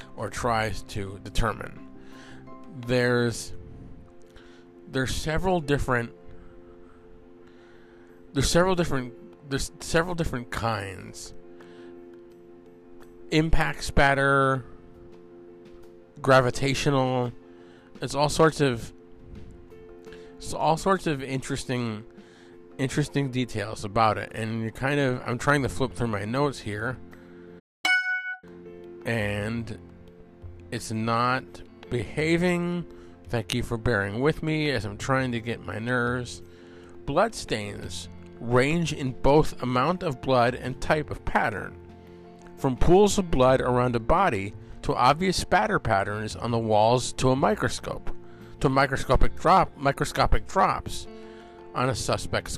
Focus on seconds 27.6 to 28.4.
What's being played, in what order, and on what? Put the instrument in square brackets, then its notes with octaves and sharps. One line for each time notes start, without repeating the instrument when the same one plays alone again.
[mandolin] F#5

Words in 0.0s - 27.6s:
or tries to determine. There's there's several different there's several different there's several different kinds impact spatter, gravitational. It's all sorts of it's all sorts of interesting interesting details about it. And you're kind of I'm trying to flip through my notes here